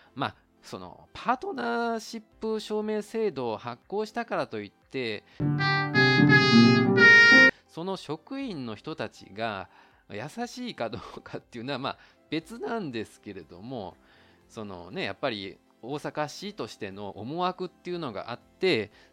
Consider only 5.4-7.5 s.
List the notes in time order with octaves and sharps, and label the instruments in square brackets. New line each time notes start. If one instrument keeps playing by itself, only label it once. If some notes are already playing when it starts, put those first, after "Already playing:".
Already playing: [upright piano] D3
[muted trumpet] G4
[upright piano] C3 [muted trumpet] G#4
[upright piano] D3
[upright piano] C3 [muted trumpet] G#4
[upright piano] C3
A#2
C3
C3
G3
[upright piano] G#3 [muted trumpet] A#4
[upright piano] C4